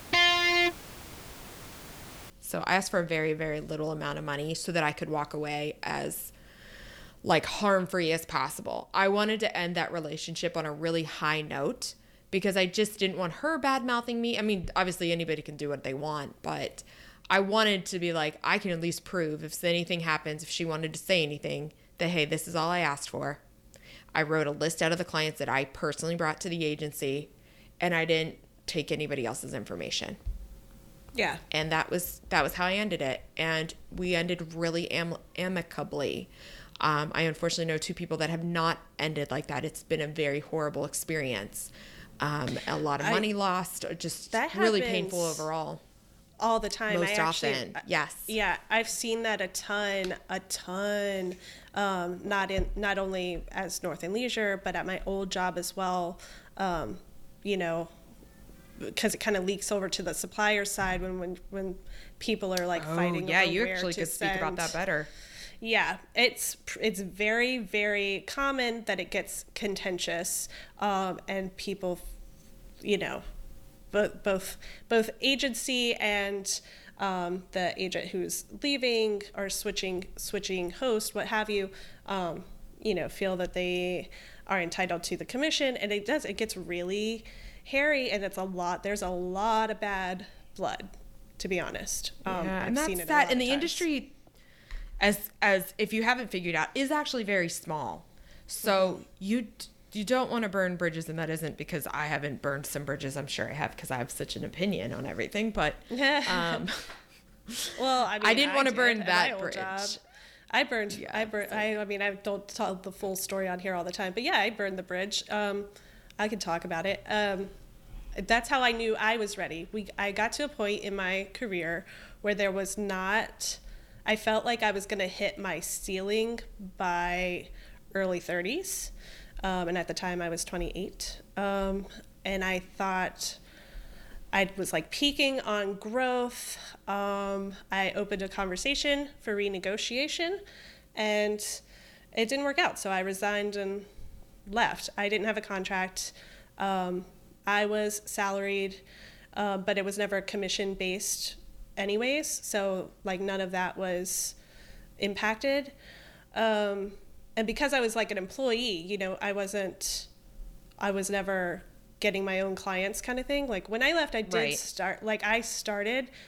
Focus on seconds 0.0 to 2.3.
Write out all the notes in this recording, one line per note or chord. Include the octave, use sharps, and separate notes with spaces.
F4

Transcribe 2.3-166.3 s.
So I asked for a very, very little amount of money so that I could walk away as like harm free as possible. I wanted to end that relationship on a really high note because I just didn't want her bad mouthing me. I mean, obviously anybody can do what they want, but I wanted to be like, I can at least prove if anything happens, if she wanted to say anything, that hey, this is all I asked for. I wrote a list out of the clients that I personally brought to the agency, and I didn't take anybody else's information. Yeah. And that was that was how I ended it, and we ended really am- amicably. Um, I unfortunately know two people that have not ended like that. It's been a very horrible experience. Um, a lot of I- money lost, just That really painful overall. All the time. Most I actually, often, yes. Yeah, I've seen that a ton, a ton. Um, not in not only as North and Leisure, but at my old job as well. Um, you know, because it kind of leaks over to the supplier side when when when people are like fighting. Oh, yeah, you actually could speak about that better. Yeah, it's it's very very common that it gets contentious, um, and people, you know, both both both agency and um, the agent who's leaving or switching switching host, what have you, um, you know, feel that they are entitled to the commission, and it does it gets really hairy, and it's a lot. There's a lot of bad blood, to be honest. Um, yeah, I've and that's seen it a that. And the times. industry, as as if you haven't figured out, is actually very small. So Mm-hmm. you you don't want to burn bridges, and that isn't because I haven't burned some bridges. I'm sure I have because I have such an opinion on everything. But um, Well, I, mean, I didn't wanna burn that bridge. job. I burned. Yeah, I burned. I, I mean, I don't tell the full story on here all the time, but yeah, I burned the bridge. Um, I can talk about it. Um, that's how I knew I was ready. We, I got to a point in my career where there was not. I felt like I was going to hit my ceiling by early 30s, um, and at the time I was 28, um, and I thought. I was like peaking on growth. Um, I opened a conversation for renegotiation, and it didn't work out. So I resigned and left. I didn't have a contract. Um, I was salaried, uh, but it was never commission based, anyways. So like none of that was impacted. Um, and because I was like an employee, you know, I wasn't. I was never getting my own clients kind of thing. Like when I left, I did Right. start, like I started